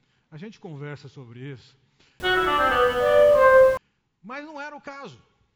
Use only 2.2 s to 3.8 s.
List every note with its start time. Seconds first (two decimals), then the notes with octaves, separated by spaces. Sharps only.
2.23 F#4
2.36 E4
2.46 D4
2.58 C4
2.70 B3
2.87 B3
3.02 D5
3.35 C5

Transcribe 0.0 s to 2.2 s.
A gente conversa sobre isso.